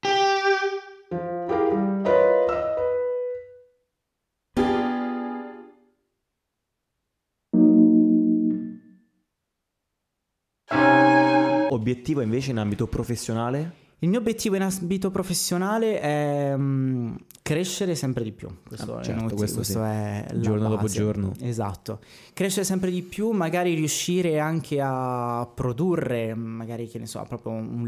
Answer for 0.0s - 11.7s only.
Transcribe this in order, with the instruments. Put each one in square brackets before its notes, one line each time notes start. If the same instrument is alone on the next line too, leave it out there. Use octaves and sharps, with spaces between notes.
[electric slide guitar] G4
[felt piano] F3
E4 G4 G#4 A#4 F5
G3
F4 A#4 B4 C#5 D#5 E5
D#5 E6
B4
[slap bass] B3 [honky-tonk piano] D4 F4 G#4 [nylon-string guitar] G4
[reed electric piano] F#3 A#3 D#4
[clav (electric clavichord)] C3 C#4 E5 [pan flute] D#4 [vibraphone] C#5 [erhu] G#5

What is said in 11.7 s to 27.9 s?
obiettivo invece in ambito professionale? Il mio obiettivo in ambito professionale è mm, crescere sempre di più. Questo, Ah, è certo, inutile, questo questo sì. è Giorno dopo base. giorno. Esatto. Crescere sempre di più, magari riuscire anche a produrre, magari che ne so, proprio un